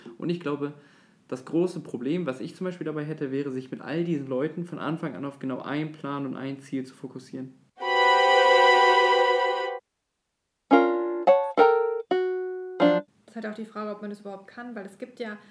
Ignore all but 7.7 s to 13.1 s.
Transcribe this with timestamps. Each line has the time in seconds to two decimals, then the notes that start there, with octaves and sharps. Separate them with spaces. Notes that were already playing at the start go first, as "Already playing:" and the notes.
7.81 F#4 G4 B4 C5 B5
10.71 C#4 D4 F4 A#4
11.27 C#5 F#5 A5
11.57 A4 A#4 G5 A#5
12.11 F#4
12.80 F3 F#3 D4